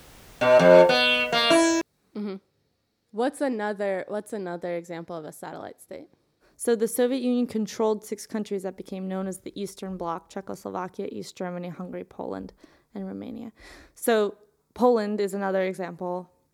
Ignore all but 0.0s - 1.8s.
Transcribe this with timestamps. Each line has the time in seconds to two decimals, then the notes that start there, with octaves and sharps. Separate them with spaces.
0.41 B2
0.59 F2
0.89 B3
1.32 A#3
1.50 E4